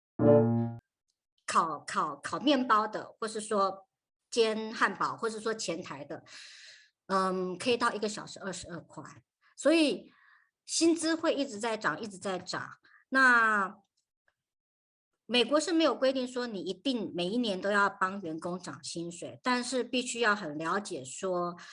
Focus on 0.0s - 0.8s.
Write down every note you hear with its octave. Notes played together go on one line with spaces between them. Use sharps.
A#2 D3